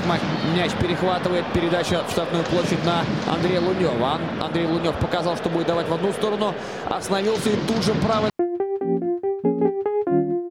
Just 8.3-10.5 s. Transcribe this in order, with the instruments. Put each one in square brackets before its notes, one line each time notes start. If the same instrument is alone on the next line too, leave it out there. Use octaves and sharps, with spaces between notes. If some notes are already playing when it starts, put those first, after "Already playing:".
[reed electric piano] F4
G4
F3 A#3 C#4 G4
F4
G4
F3 A#3 C#4 G#4
G#4
G4
G#4
D#3 G3 C#4 F4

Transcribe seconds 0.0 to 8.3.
Мак мяч перехватывает. Передача в штрафную площадь на Андрея Лунева. Андрей Лунев показал, что будет давать в одну сторону. Остановился и тут же правой